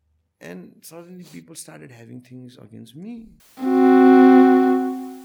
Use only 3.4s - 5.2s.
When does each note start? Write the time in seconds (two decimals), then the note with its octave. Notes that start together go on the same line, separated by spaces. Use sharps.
3.64 C4 F#4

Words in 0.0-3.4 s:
and suddenly people started having things against me